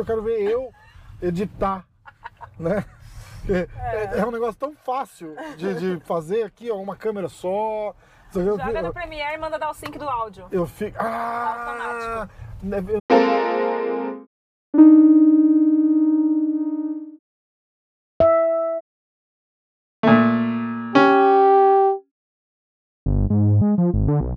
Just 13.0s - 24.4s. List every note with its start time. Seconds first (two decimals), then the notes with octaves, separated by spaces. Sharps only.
13.10 G#3 A#3 C4 F4 A4 A#4
14.74 D4 D#4
18.20 E5
20.03 A#2 A3
20.95 C#4 G4
23.06 G1
23.30 G#2
23.61 G#3
23.78 F3
23.94 G#1
24.08 D3
24.21 B1